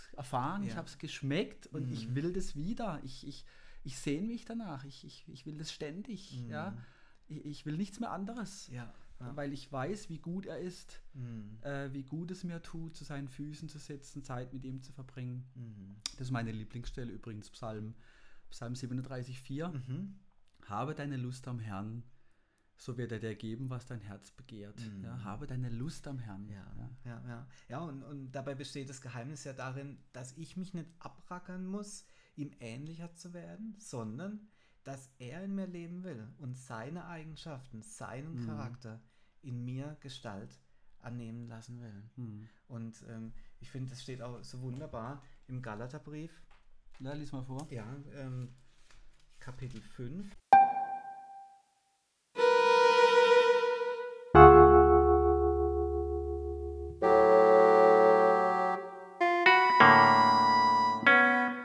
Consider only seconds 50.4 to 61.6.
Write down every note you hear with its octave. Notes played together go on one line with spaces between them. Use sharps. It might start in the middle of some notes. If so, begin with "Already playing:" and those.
G5
A#4 B4
D2 F4 G#4 F#5 C#6 E6
A2 F#3 G4
F4
F#4 B5
A2 D3 A#3
B3 C#4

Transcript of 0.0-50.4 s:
erfahren, ja. ich habe es geschmeckt und mm. ich will das wieder. Ich, ich, ich sehne mich danach, ich, ich, ich will das ständig. Ja? Ich, ich will nichts mehr anderes. Ja ja. weil ich weiß, wie gut er ist, mhm. äh, wie gut es mir tut, zu seinen Füßen zu sitzen, Zeit mit ihm zu verbringen. Mhm. Das ist meine Lieblingsstelle übrigens, Psalm, Psalm 37, 4. Mhm. Habe deine Lust am Herrn, so wird er dir geben, was dein Herz begehrt. Mhm. Ja, habe deine Lust am Herrn. Ja, ja, ja. Ja, ja und, und dabei besteht das Geheimnis ja darin, dass ich mich nicht abrackern muss, ihm ähnlicher zu werden, sondern dass er in mir leben will und seine Eigenschaften, seinen mhm. Charakter in mir Gestalt annehmen lassen will. Mhm. Und ähm, ich finde, das steht auch so wunderbar im Galaterbrief. Ja, lies mal vor. Ja, ähm, Kapitel 5,